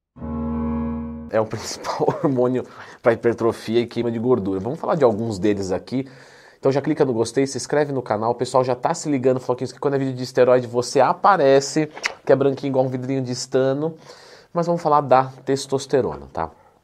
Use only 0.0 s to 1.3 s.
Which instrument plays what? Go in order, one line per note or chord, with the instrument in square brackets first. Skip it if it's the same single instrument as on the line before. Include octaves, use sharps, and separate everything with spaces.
[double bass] D#2 C#3